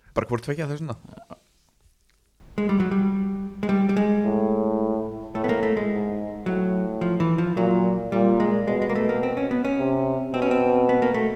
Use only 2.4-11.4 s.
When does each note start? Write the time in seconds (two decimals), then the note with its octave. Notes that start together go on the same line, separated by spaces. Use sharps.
2.58 G#3
2.69 G3
2.80 F#3
2.91 G3
3.63 G#3
3.69 G3
3.89 G3
3.97 G#3
4.25 A2
5.35 A2 A3
5.44 B3
5.49 A#3
5.63 A3
5.77 G#3
5.91 G#2
6.46 A2 F#3
7.01 F3
7.20 E3
7.38 F3
7.57 A#2 F#3
8.12 A#2 G3
8.40 G#3
8.67 B2 G#3
8.82 G#3
8.89 A#3
8.95 A3
9.09 A#3
9.23 C4
9.37 C#4
9.51 B3
9.65 C#4
9.79 C3
10.33 B2 C4
10.42 C#4
10.51 C4
10.89 B3
11.02 A#3
11.14 A3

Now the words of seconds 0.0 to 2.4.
bara hvort tvekja þessuna?